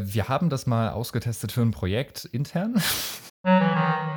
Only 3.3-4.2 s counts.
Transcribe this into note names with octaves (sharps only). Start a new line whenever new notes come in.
F#3
E3
D#3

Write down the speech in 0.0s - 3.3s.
wir haben das mal ausgetestet für ein Projekt intern.